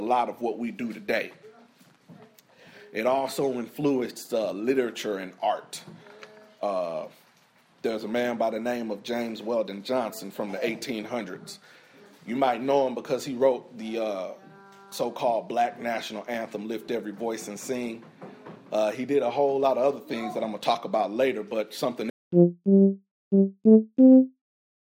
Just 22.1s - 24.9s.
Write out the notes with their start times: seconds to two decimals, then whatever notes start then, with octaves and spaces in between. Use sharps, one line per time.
22.34 F3
22.67 G3
23.33 G3
23.66 A3
23.99 C4